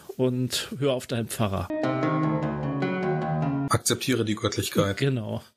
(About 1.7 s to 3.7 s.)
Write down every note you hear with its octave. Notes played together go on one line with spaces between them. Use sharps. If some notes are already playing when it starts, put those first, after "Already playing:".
Already playing: D#4
C3
D#3
D2
D2
C#3
F#3
D#2
D#2
C#3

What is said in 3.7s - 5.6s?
Akzeptiere die Göttlichkeit. Genau.